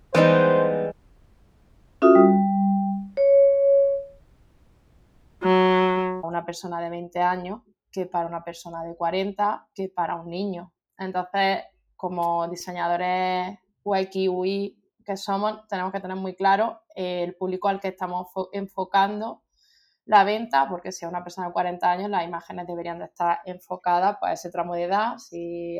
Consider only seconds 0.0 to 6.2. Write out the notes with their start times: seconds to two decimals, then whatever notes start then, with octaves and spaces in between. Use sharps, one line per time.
0.15 E3 G3 G#3 B3 D#4 C5
2.02 C#4 F4 F#4 A4 E5 D#6
2.15 G3
3.17 C#5
5.43 F#3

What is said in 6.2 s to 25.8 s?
una persona de 20 años que para una persona de 40, que para un niño. Entonces, como diseñadores UI que somos, tenemos que tener muy claro el público al que estamos enfocando la venta, porque si a una persona de 40 años las imágenes deberían de estar enfocadas pues, a ese tramo de edad, si